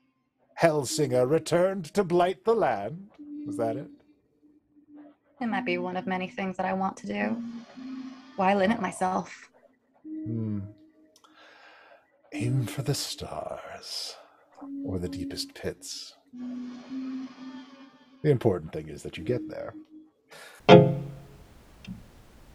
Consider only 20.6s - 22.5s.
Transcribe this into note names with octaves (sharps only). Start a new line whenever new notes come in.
C#3 E3 F3 G#4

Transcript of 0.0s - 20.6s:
Hellsinger returned to blight the land. Was that it? It might be one of many things that I want to do. Why limit myself? Hmm. Aim for the stars or the deepest pits. The important thing is that you get there.